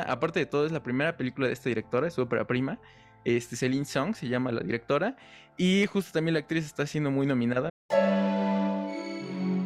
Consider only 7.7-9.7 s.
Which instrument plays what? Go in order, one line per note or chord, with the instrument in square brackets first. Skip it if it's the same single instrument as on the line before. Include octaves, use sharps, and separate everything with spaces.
[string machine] G3 D4 B4 [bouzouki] C#5 E5 A5
[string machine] E4 C#7
C#3 F#3